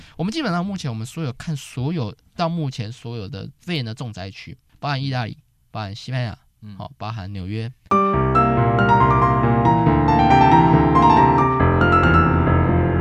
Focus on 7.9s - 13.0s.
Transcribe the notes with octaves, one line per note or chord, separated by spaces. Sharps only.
G3 D6
C2
A#3 E6
A#2
G3 F6
A#5
C2 C6
D6
A#3 C6
A#2
E3 A#5
D2
A#3 A5
G5
C3 G5
A5
E3 A#5
D2
A#3 C6
A#5
A5
C3 A#5
C3 D6
F1
F3 F6
E6
E2 F6
E6
C3
F1
F3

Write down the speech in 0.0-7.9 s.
我们基本上目前我们所有看所有到目前所有的肺炎的重灾区，包含意大利、包含西班牙、好，包含纽约、